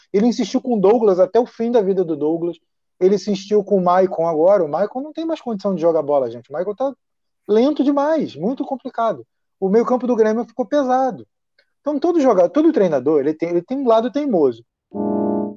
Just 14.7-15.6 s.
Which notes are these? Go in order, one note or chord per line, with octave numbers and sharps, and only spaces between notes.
F#2 A#2 G#3 D4 E4 F4